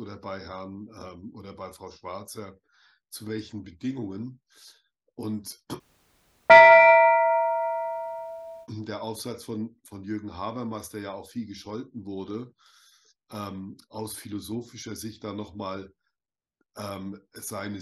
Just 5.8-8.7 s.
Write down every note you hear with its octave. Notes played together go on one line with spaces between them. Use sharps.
E5 A#5 F6 B6 D7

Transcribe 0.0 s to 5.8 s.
oder bei Herrn ähm, oder bei Frau Schwarzer, zu welchen Bedingungen. Und